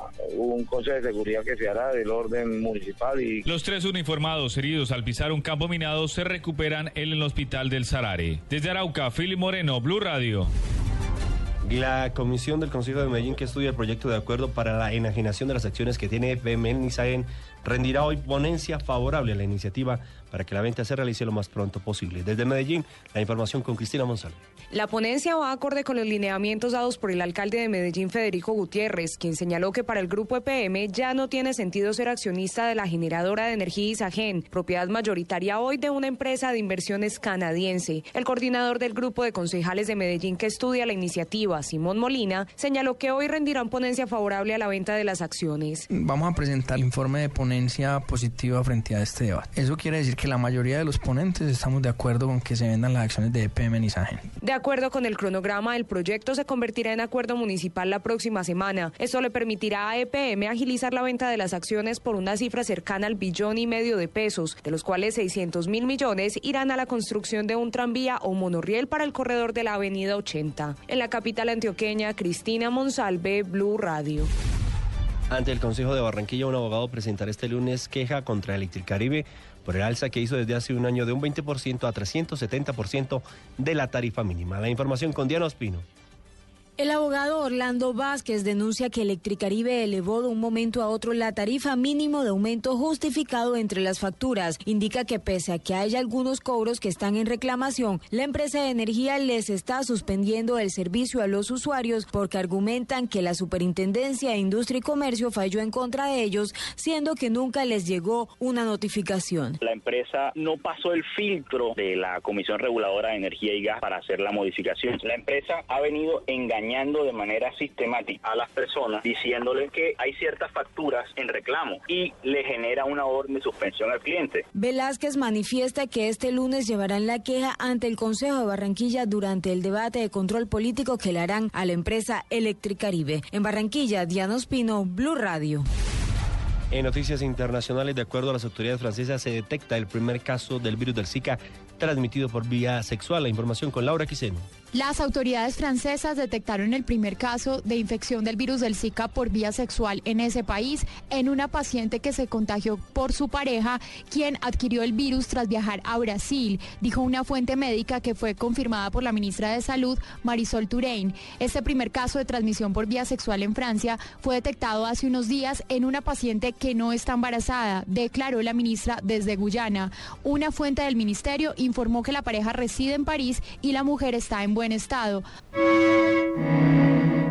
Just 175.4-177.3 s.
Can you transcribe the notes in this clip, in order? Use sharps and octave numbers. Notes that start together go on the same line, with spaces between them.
E4 C#5
D#3 E3 B3 C#4